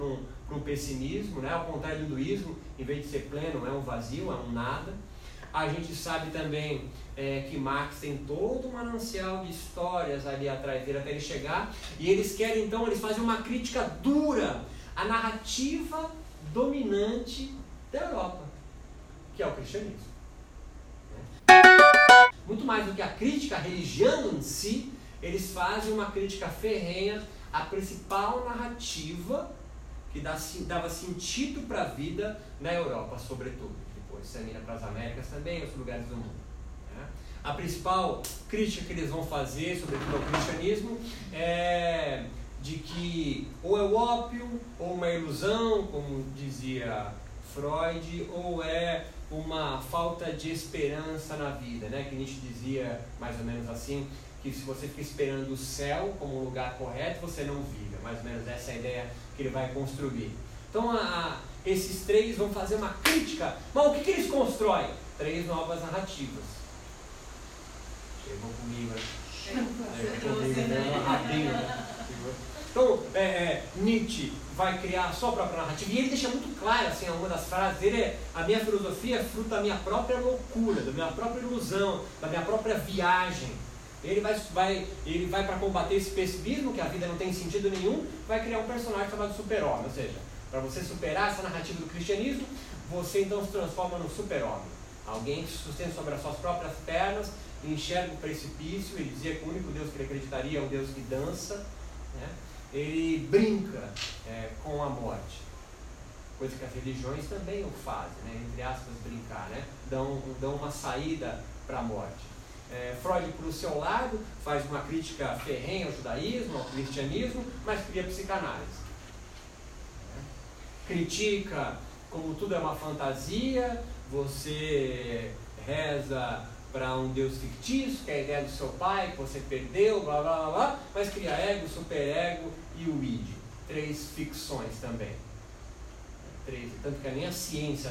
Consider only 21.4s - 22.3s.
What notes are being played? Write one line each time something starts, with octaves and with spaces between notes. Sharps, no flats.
F#4 G#5
F#4 F#5
D5
D5
B4 F#5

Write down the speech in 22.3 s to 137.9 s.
Muito mais do que a crítica à religião em si, eles fazem uma crítica ferrenha à principal narrativa que dava sentido para a vida na Europa, sobretudo. Depois se mira para as Américas também, outros lugares do mundo. Né? A principal crítica que eles vão fazer, sobretudo ao cristianismo, é de que ou é o ópio, ou uma ilusão, como dizia Freud ou é uma falta de esperança na vida, né? Que Nietzsche dizia mais ou menos assim, que se você fica esperando o céu como um lugar correto, você não vive. Mais ou menos essa é a ideia que ele vai construir. Então, a, a, esses três vão fazer uma crítica. Mas o que, que eles constroem? Três novas narrativas. Chegou comigo, né? Chegou comigo, né? Então, é, é, Nietzsche vai criar a sua própria narrativa e ele deixa muito claro, assim, uma das frases dele é a minha filosofia é fruto da minha própria loucura, da minha própria ilusão, da minha própria viagem. Ele vai, vai, ele vai para combater esse pessimismo, que a vida não tem sentido nenhum, vai criar um personagem chamado super-homem, ou seja, para você superar essa narrativa do cristianismo, você então se transforma num super-homem. Alguém que se sustenta sobre as suas próprias pernas, enxerga o precipício, ele dizia que o único Deus que ele acreditaria é um Deus que dança, né? Ele brinca é, com a morte. Coisa que as religiões também o fazem, né? entre aspas, brincar, né? dão, dão uma saída para a morte. É, Freud, por seu lado, faz uma crítica ferrenha ao judaísmo, ao cristianismo, mas cria psicanálise. É. Critica como tudo é uma fantasia, você reza para um Deus fictício, que é a ideia do seu pai, que você perdeu, blá blá blá, blá mas cria ego, superego e o id. Três ficções também. Três, tanto que nem a ciência